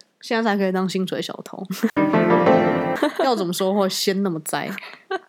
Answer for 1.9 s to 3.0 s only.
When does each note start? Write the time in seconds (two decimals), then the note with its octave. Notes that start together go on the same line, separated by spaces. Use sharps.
1.97 D#3 G3
2.13 F3 A3
2.30 G3 A#3
2.46 A3 C4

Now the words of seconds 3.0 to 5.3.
要怎么说会先那么栽。